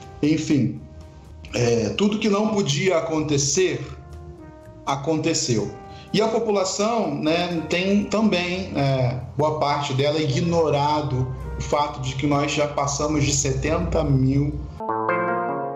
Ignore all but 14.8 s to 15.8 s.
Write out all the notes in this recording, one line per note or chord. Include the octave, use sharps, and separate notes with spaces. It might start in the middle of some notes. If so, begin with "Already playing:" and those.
Already playing: A3
A2
F3 C5
A#3
C#3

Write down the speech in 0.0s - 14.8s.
Enfim, é, tudo que não podia acontecer, aconteceu. E a população né, tem também, é, boa parte dela, ignorado o fato de que nós já passamos de 70 mil